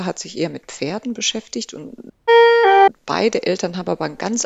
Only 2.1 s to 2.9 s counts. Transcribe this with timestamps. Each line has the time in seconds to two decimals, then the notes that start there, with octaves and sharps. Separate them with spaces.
2.28 A#4
2.64 G4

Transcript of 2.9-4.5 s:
beide Eltern haben aber einen ganz